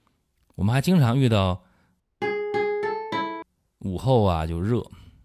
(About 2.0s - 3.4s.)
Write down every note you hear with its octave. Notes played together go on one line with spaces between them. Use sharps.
G#4
G#4
A4
E4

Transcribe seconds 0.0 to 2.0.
我们还经常遇到